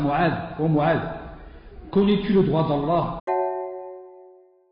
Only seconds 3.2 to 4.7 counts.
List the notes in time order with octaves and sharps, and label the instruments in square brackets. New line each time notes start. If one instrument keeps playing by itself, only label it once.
[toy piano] F#4 C#5 E5 F#5 A5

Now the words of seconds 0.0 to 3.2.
Mu'ad, ô Mu'ad, connais-tu le droit d'Allah